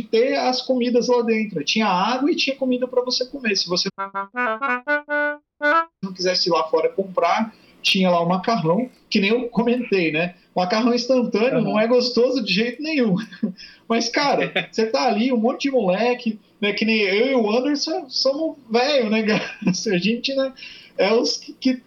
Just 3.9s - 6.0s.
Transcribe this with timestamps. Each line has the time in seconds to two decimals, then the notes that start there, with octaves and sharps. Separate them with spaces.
3.99 G3
4.15 G3
4.36 B3
4.46 A3
4.62 C#4
4.67 B3
4.88 D4
5.10 D4
5.63 D4
5.72 E4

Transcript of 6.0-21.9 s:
não quisesse ir lá fora comprar, tinha lá o macarrão, que nem eu comentei, né? macarrão instantâneo uhum. não é gostoso de jeito nenhum. Mas, cara, você tá ali, um monte de moleque, né? Que nem eu e o Anderson somos velho, né, A gente, né? É os que, que,